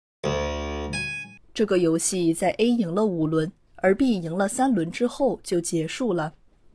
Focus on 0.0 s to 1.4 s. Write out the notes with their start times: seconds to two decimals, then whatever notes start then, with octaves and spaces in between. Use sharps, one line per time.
0.24 D2
0.93 G#5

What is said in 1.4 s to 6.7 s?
这个游戏在 A 赢了五轮，而 B 赢了三轮之后就结束了。